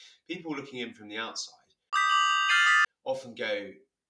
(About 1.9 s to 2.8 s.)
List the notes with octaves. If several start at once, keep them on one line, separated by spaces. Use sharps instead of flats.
D6 D#6 G6 B6
D6 F7 F#7
F7
F6 G6 A6 C7 D#7 F#7
D#6 A6 B6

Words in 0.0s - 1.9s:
People looking in from the outside